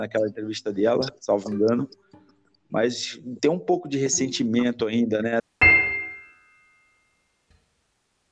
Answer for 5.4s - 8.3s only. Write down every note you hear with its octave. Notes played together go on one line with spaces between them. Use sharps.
C7 E7